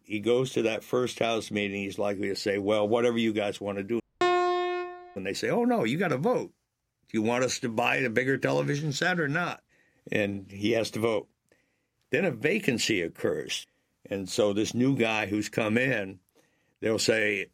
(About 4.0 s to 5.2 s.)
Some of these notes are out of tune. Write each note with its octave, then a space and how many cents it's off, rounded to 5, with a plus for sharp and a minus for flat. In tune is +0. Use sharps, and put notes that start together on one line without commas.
F4 +35